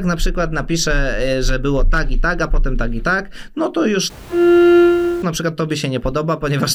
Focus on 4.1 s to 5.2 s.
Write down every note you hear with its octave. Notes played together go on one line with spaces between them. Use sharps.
F4